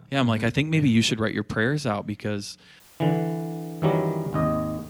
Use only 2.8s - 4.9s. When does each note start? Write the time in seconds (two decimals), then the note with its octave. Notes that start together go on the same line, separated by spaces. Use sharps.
3.00 D3 E3
3.82 F#2 D#3 E3 F#3 G3
4.33 G#1 D#2 D#5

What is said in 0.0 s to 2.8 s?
Yeah, I'm like, I think maybe you should write your prayers out because